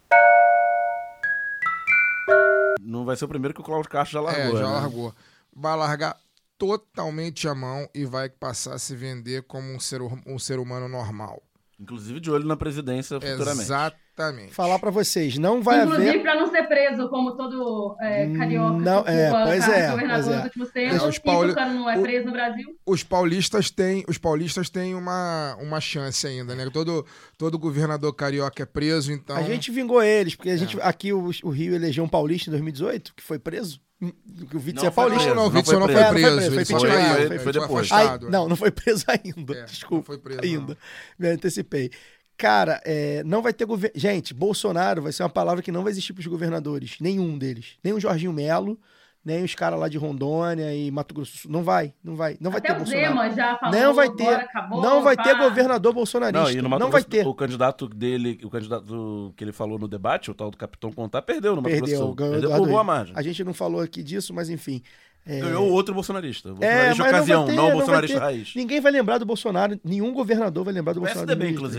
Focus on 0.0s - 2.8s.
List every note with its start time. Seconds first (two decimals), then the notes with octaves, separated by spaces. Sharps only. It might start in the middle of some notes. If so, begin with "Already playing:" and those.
0.11 D5 F5 A#5 F#6 C#7
1.23 G#6
1.62 E6 B6
1.87 F#6 C7 D7
2.28 G4 D#5 E5 F6 F#6